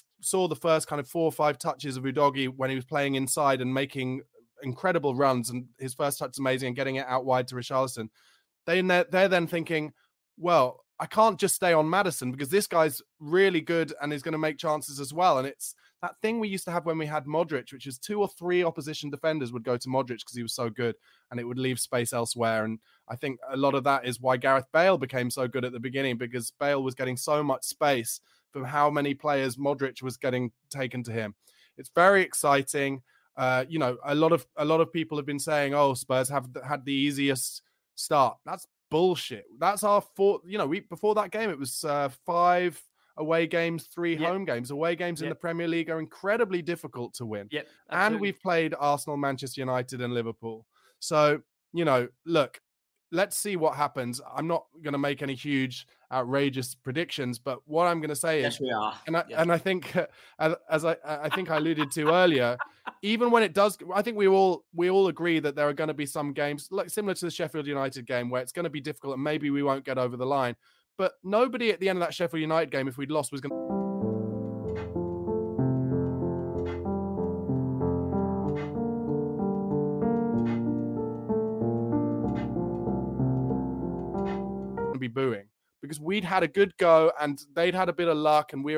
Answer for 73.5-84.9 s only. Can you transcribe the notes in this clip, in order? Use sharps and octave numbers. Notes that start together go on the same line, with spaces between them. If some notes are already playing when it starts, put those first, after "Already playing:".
Already playing: C4 E4
G3
A2
C4
F2
F3
A3
C3
F2
F3
F2
G3
F2
C3
F2
G3
D3
A#3
D3
G3
D3
A#3
A#2
D4
A4
A3
A#2
D4
C2
F3
C2
C3
C2
F3
G3
G4
A#4